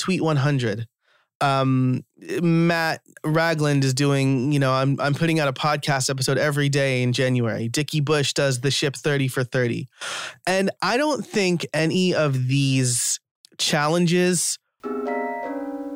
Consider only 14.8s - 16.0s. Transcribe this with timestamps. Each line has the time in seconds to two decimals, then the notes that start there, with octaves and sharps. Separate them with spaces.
14.84 B3 C4 D#4 G4 G#4 E6
15.06 D5 D#5 F5 A#5 B6
15.43 C#4 D4 B4 C#5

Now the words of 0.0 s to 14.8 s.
Tweet 100. um, Matt Ragland is doing, you know, I'm I'm putting out a podcast episode every day in January. Dickie Bush does the ship 30 for 30. And I don't think any of these challenges